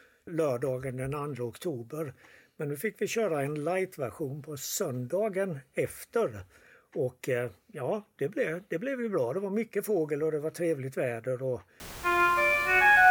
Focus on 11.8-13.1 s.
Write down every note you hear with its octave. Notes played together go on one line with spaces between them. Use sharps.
F4
D5
F#4
G#5
F#5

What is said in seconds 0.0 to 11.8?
lördagen den 2 oktober. Men nu fick vi köra en light-version på söndagen efter. Och eh, ja, det blev, det blev ju bra. Det var mycket fågel och det var trevligt väder och,